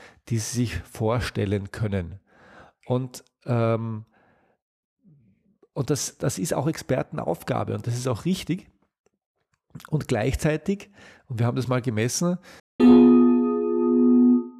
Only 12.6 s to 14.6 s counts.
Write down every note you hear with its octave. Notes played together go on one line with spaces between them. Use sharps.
B3 F4 G#4 A5 D#6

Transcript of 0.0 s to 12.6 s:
die sie sich vorstellen können. Und ähm, und das, das ist auch Expertenaufgabe und das ist auch richtig. Und gleichzeitig, und wir haben das mal gemessen,